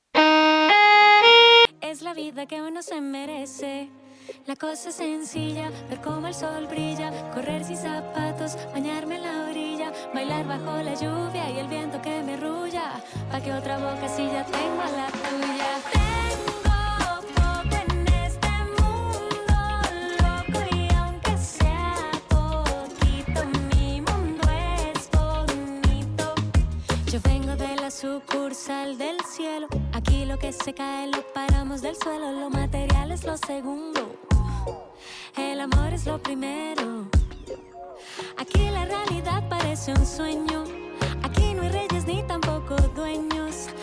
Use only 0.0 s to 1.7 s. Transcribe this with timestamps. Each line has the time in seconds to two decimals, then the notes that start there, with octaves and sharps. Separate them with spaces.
0.15 D#4
0.69 G#4
1.23 A#4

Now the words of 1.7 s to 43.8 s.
es la vida que uno se merece. La cosa es sencilla, ver cómo el sol brilla, correr sin zapatos, bañarme en la orilla, bailar bajo la lluvia y el viento que me arrulla, pa' que otra boca si ya tengo la tuya. Sucursal del cielo. Aquí lo que se cae lo paramos del suelo. Lo material es lo segundo. El amor es lo primero. Aquí la realidad parece un sueño. Aquí no hay reyes ni tampoco dueños.